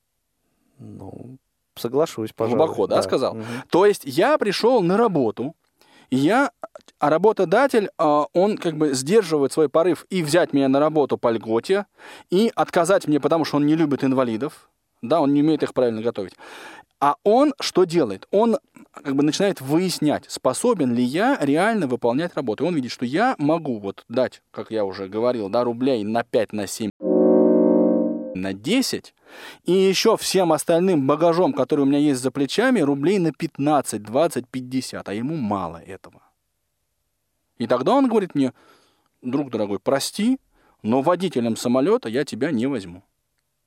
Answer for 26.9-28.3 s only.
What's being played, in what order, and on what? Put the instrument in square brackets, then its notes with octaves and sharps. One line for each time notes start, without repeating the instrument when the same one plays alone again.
[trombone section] F#3 A#3 D4 D#4 F#4 C5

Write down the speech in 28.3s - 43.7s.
на 10, и еще всем остальным багажом, который у меня есть за плечами, рублей на 15, 20, 50, а ему мало этого. И тогда он говорит мне, друг дорогой, прости, но водителем самолета я тебя не возьму.